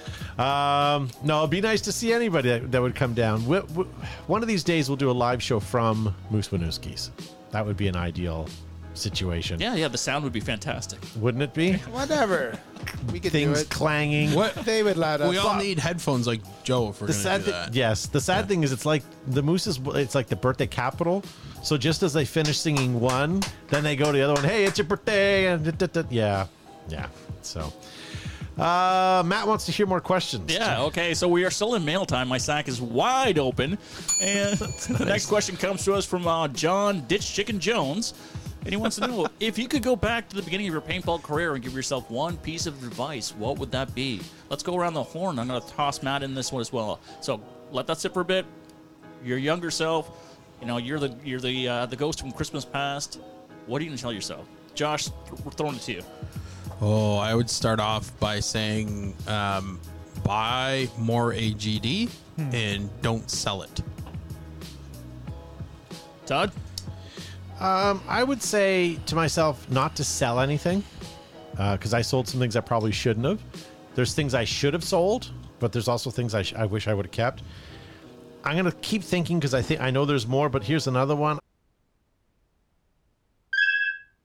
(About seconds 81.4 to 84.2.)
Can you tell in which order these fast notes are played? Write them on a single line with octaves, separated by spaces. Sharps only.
G6 G#6 E7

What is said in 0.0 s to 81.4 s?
Um, no, it'd be nice to see anybody that, that would come down. we we one of these days, we'll do a live show from Moose Winooski's. That would be an ideal situation. Yeah, yeah, the sound would be fantastic. Wouldn't it be? Whatever. We could Things do it. clanging. What? They would let us. We all need headphones like Joe if we're The going to sad do thing, that. yes. The sad thing is, it's like the moose is. It's like the birthday capital. So just as they finish singing one, then they go to the other one. Hey, it's your birthday, and da, da, da. yeah, yeah. So, uh, Matt wants to hear more questions. Yeah, okay, so we are still in mail time. My sack is wide open. And the next question comes to us from uh, John Ditch Chicken Jones. And he wants to know if you could go back to the beginning of your paintball career and give yourself one piece of advice, what would that be? Let's go around the horn. I'm going to toss Matt in this one as well. So let that sit for a bit. Your younger self, you know, you're the you're the uh, the ghost from Christmas past. What are you going to tell yourself? Josh, we're throwing it to you. Oh, I would start off by saying um, buy more AGD and don't sell it. Todd? Um, I would say to myself not to sell anything because I sold some things I probably shouldn't have. There's things I should have sold, but there's also things I, sh- I wish I would have kept. I'm gonna keep thinking because I think I know there's more, but here's another one.